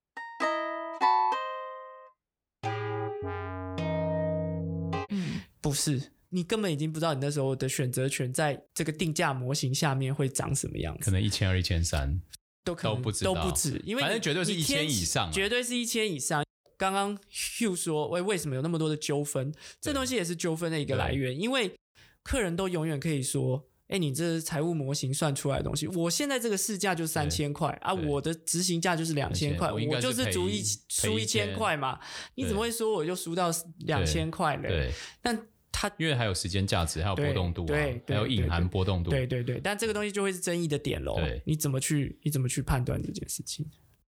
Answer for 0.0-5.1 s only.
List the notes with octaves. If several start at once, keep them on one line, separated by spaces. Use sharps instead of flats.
A#5
E4 D#5 A#5
F#4 A5 B5
C5 D#5
A2 G4 G#4
F#2
E3 D#4
G4 G#4 C5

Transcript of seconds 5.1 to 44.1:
嗯，不是，你根本已经不知道你那时候的选择权在这个定价模型下面会长什么样子，可能一千二、一千三都可能都不止，都不止，因为反正绝对是一千以上，绝对是一千以上。刚刚 Hugh 说，为为什么有那么多的纠纷？这东西也是纠纷的一个来源，因为客人都永远可以说。哎，你这是财务模型算出来的东西，我现在这个市价就三千块啊，我的执行价就是两千块，我就是足一输一千块嘛，你怎么会说我就输到两千块呢？对，但它因为还有时间价值，还有波动度啊，对，还有隐含波动度，对对对，但这个东西就会是争议的点喽。对，你怎么去你怎么去判断这件事情？